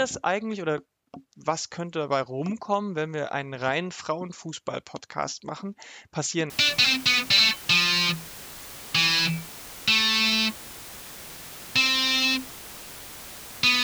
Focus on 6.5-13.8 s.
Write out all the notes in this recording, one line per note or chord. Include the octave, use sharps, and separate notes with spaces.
D4
B3
C4
B3
G3
A3
F3
E3
A3
C4
B3